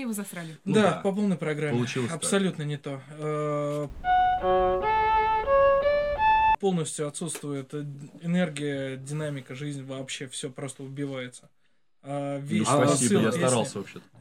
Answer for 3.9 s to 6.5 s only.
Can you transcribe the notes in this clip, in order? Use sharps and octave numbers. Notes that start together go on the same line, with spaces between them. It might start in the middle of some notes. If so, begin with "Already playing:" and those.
F#5
F#3
A4
C#5
D5
A5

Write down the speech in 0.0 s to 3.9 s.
его засрали. Ну да, да. по полной программе. Получилось так. Абсолютно не то. Э,